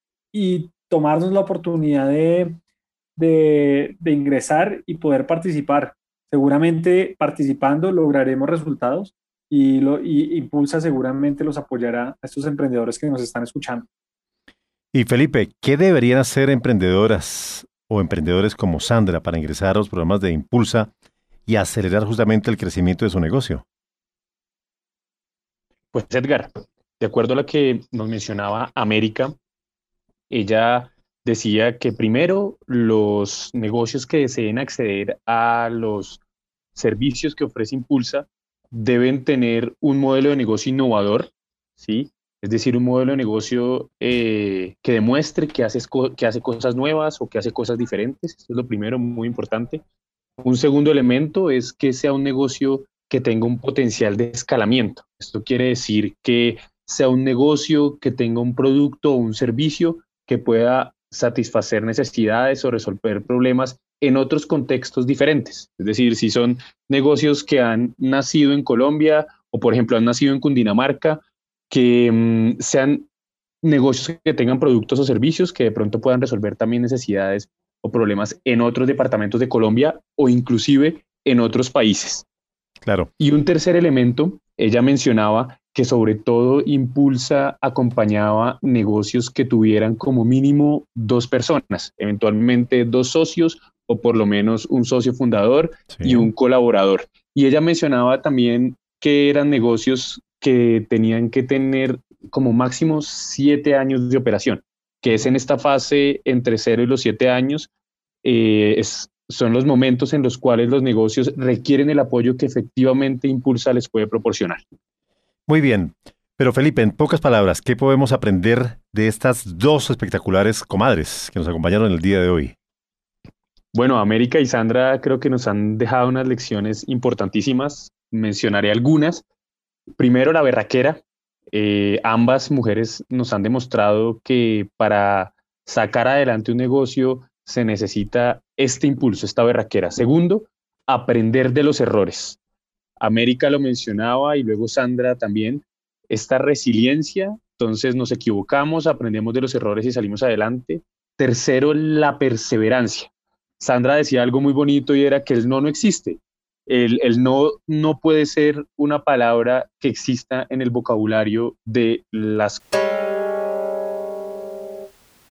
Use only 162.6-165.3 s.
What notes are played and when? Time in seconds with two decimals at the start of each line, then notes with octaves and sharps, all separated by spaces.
162.72 G3 G#3 C#4 A4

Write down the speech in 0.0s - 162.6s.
y tomarnos la oportunidad de, de, de, ingresar y poder participar. Seguramente participando lograremos resultados y, lo, y Impulsa seguramente los apoyará a estos emprendedores que nos están escuchando. Y Felipe, ¿qué deberían hacer emprendedoras o emprendedores como Sandra para ingresar a los programas de Impulsa y acelerar justamente el crecimiento de su negocio? Pues Edgar, de acuerdo a lo que nos mencionaba América, ella decía que primero los negocios que deseen acceder a los servicios que ofrece Impulsa deben tener un modelo de negocio innovador, ¿sí? Es decir, un modelo de negocio eh, que demuestre que hace, que hace cosas nuevas o que hace cosas diferentes. Esto es lo primero, muy importante. Un segundo elemento es que sea un negocio que tenga un potencial de escalamiento. Esto quiere decir que sea un negocio que tenga un producto o un servicio que pueda satisfacer necesidades o resolver problemas en otros contextos diferentes. Es decir, si son negocios que han nacido en Colombia o, por ejemplo, han nacido en Cundinamarca, que mm, sean negocios que tengan productos o servicios que de pronto puedan resolver también necesidades o problemas en otros departamentos de Colombia o inclusive en otros países. Claro. Y un tercer elemento, ella mencionaba que sobre todo impulsa, acompañaba negocios que tuvieran como mínimo dos personas, eventualmente dos socios o por lo menos un socio fundador y un colaborador. Y ella mencionaba también que eran negocios que tenían que tener como máximo siete años de operación, que es en esta fase entre cero y los siete años, eh, son los momentos en los cuales los negocios requieren el apoyo que efectivamente Impulsa les puede proporcionar. Muy bien, pero Felipe, en pocas palabras, ¿qué podemos aprender de estas dos espectaculares comadres que nos acompañaron el día de hoy? Bueno, América y Sandra creo que nos han dejado unas lecciones importantísimas. Mencionaré algunas. Primero, la berraquera. Eh, ambas mujeres nos han demostrado que para sacar adelante un negocio se necesita este impulso, esta berraquera. Segundo, aprender de los errores. América lo mencionaba y luego Sandra también, esta resiliencia, entonces nos equivocamos, aprendemos de los errores y salimos adelante. Tercero, la perseverancia. Sandra decía algo muy bonito y era que el no no existe. El, el, no no puede ser una palabra que exista en el vocabulario de las